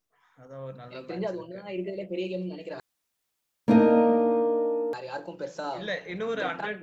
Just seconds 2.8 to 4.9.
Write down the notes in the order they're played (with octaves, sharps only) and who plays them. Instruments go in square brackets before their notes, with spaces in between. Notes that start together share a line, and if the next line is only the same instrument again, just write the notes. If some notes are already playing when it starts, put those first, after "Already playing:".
[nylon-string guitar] A#3 D4 D#4 A#4 D#5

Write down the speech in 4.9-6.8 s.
வேற யாருக்கும் பெருசா இல்ல இன்னொரு அண்டர் game.